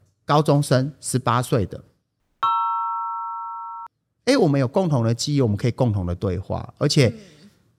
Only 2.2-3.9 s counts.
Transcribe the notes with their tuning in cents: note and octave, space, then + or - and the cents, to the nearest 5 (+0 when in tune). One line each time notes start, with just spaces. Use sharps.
A#5 -5 C#6 +0 E6 +20